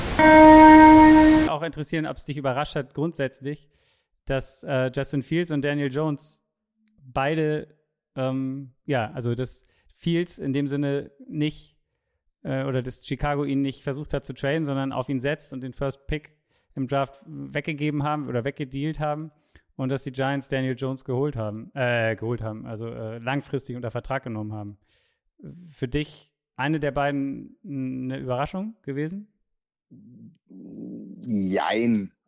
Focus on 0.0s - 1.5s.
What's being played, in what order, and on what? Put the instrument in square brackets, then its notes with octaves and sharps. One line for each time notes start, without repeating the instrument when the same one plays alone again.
[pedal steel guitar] D#4